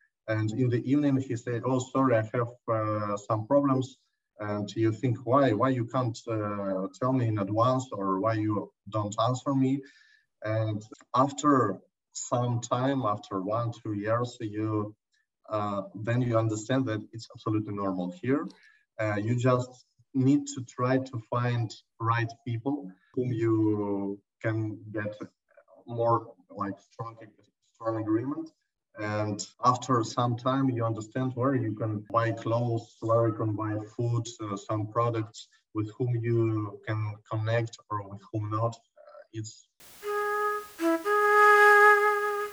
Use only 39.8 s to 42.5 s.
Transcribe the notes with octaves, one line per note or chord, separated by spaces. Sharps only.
G#4
E4
G#4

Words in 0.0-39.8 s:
and in the evening, he said, "Oh, sorry, I have uh, some problems." And you think, "Why? Why you can't uh, tell me in advance, or why you don't answer me?" And after some time, after one, two years, you uh, then you understand that it's absolutely normal here. Uh, you just need to try to find right people whom you can get more like strong strong agreement and after some time you understand where you can buy clothes where you can buy food uh, some products with whom you can connect or with whom not uh, it's